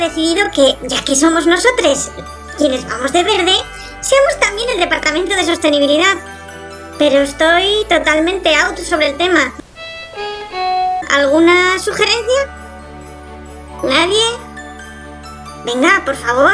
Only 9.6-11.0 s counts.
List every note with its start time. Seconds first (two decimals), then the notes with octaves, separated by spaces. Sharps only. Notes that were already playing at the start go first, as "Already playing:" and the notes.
9.77 E5
10.15 G#4
10.53 F#4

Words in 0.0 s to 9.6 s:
decidido que, ya que somos nosotros quienes vamos de verde, seamos también el departamento de sostenibilidad. Pero estoy totalmente out sobre el tema.